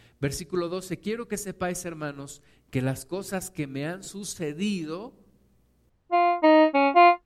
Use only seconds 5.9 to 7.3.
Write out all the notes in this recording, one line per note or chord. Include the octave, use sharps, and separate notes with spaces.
F4
D#4
C#4
F4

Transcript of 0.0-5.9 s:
Versículo 12, quiero que sepáis, hermanos, que las cosas que me han sucedido,